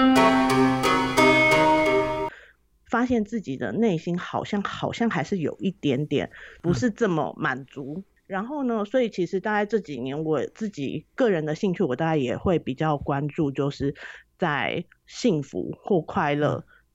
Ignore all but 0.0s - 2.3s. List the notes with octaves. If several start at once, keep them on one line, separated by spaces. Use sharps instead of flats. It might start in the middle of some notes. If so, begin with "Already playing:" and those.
Already playing: C4
F#3 A3
C3
D#3 F#3
C3 D#4
D#3 F#3
C3